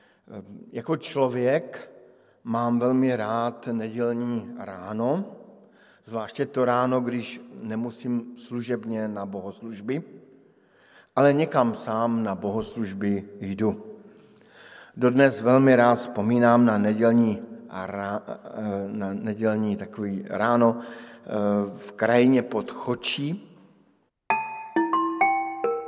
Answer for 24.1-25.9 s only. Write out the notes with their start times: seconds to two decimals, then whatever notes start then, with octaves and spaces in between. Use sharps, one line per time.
24.30 A5
24.76 E4
24.93 C6
25.21 G5
25.64 A#4